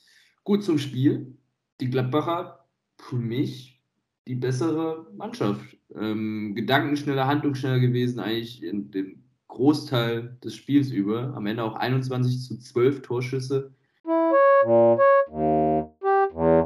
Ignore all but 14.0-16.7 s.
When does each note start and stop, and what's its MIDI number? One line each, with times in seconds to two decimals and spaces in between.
14.07 14.31 64
14.32 14.61 73
14.63 14.93 46
14.99 15.20 73
15.29 15.79 39
16.04 16.24 67
16.32 16.60 40